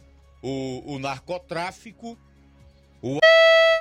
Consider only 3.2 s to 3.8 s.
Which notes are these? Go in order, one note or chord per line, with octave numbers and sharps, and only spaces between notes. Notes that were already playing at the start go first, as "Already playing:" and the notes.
E5